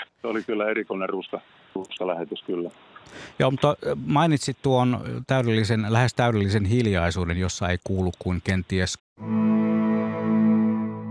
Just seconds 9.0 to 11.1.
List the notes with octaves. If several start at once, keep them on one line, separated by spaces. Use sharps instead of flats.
A2 E3 A3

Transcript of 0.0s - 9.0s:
se oli kyllä erikoinen ruska, ruska lähetys kyllä. Joo, mutta mainitsit tuon täydellisen, lähes täydellisen hiljaisuuden, jossa ei kuulu kuin kenties